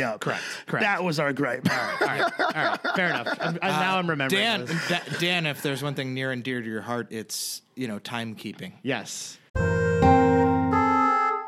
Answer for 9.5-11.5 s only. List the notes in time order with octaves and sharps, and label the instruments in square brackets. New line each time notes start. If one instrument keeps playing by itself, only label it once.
[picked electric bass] F#2 A2 E3 [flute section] A#4 [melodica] C5
[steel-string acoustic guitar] C4
[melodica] G#4 A4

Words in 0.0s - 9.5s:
up. Correct, correct. That was our gripe. all right, all right, fair enough. I'm, I- now I'm remembering. Dan, those. Dan, if there's one thing near and dear to your heart, it's you know timekeeping. Yes,